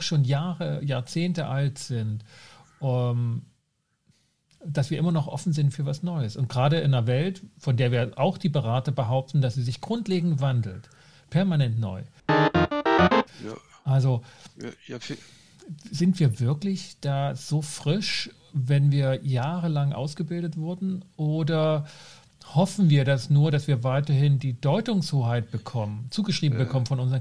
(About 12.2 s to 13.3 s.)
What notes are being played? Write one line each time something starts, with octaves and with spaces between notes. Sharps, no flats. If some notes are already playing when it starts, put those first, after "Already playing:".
D3 D#3 G#4 A4
F2 D#3 F4
D4
E4 G4 A#4
F2 F3 F#3 D5 D#5 F#5
A3 A#3 C4 G#4 C5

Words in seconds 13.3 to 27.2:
Ja. Also ja, ja, sind wir wirklich da so frisch, wenn wir jahrelang ausgebildet wurden? Oder hoffen wir das nur, dass wir weiterhin die Deutungshoheit bekommen, zugeschrieben bekommen von unseren